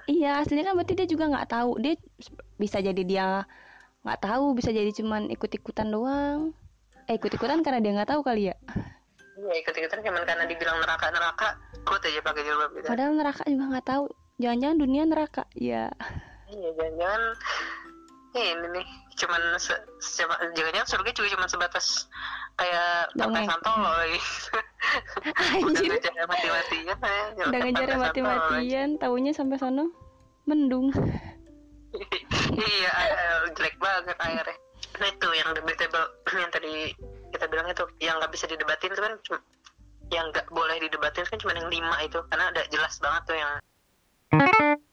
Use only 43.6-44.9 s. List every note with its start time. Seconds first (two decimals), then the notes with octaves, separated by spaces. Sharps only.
44.33 D#3
44.40 C#4
44.46 F#4
44.53 A4
44.60 D4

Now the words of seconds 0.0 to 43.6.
Iya aslinya kan berarti dia juga nggak tahu. Dia bisa jadi dia nggak tahu bisa jadi cuman ikut-ikutan doang. Eh ikut-ikutan karena dia nggak tahu kali ya? Iya ikut-ikutan cuman karena dibilang neraka-neraka Ikut aja pakai jilbab gitu. Padahal neraka juga nggak tahu. Jangan-jangan dunia neraka ya. Iya jangan-jangan ini nih cuman jangan-jangan surga juga cuman sebatas kayak pantai santolo lagi Anjir. udah ngejar mati-matian ya udah Pantai ngejar lagi. mati-matian taunya sampai sono mendung. Iya eh, jelek banget airnya nah itu yang debatable yang tadi kita bilang itu yang nggak bisa didebatin itu kan cuma yang nggak boleh didebatin kan cuma yang lima itu karena udah jelas banget tuh yang